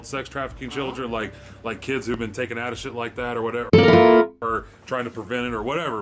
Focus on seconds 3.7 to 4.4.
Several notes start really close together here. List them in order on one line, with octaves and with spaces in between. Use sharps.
A4 A#3 A#4 E4 F4